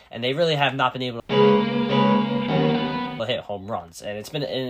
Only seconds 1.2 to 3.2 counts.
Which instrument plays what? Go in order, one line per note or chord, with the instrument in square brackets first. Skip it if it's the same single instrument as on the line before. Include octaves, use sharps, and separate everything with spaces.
[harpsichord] C#3 G#3 C#4 G#4 B4 [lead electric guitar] A#3
[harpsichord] C#3 G#3 C#4 G#4 B4
[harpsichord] D#2 D#3 F#3 [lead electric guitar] C#4
[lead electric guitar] B3
A#3
B3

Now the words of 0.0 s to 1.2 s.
and they really have not been able